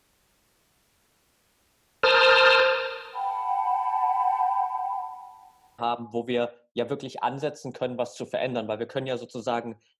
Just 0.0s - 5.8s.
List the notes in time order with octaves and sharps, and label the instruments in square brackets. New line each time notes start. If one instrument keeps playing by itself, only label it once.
[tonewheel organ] A#4 C5 A5 D#6 F6
[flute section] F#5 G5 A5 B5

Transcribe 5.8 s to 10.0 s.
haben, wo wir ja wirklich ansetzen können, was zu verändern, weil wir können ja sozusagen